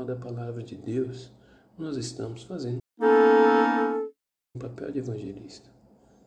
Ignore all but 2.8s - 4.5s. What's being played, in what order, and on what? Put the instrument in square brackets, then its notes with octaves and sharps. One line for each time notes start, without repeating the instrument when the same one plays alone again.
[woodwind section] A#3 B3 C#4 D#4 A4